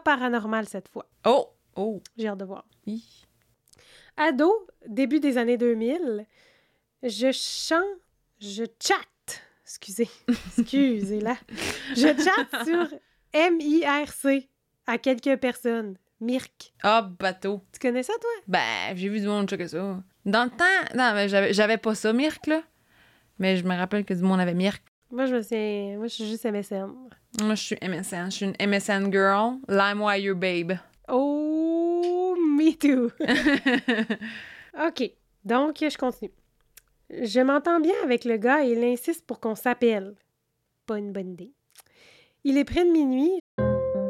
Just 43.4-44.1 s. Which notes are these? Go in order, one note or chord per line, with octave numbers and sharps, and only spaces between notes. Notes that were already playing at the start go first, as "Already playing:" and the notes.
E2 B2 G#3 C5
G3